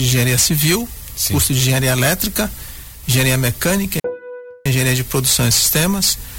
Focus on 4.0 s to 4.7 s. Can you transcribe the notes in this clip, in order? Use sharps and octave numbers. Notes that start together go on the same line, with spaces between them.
B4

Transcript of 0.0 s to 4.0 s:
de engenharia civil, Sim. curso de engenharia elétrica, engenharia mecânica,